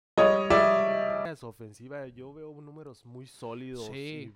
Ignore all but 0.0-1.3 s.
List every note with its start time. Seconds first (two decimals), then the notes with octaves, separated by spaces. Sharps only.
0.17 G3 C#5 D#5
0.50 G3 D5 E5